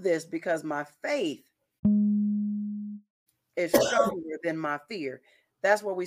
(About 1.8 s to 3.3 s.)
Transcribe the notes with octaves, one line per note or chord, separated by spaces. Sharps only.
G#3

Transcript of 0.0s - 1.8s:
this because my faith